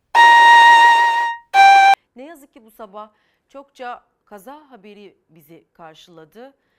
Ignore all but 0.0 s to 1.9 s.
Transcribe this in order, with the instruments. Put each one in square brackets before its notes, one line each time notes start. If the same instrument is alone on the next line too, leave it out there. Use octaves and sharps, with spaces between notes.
[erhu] A#5
G5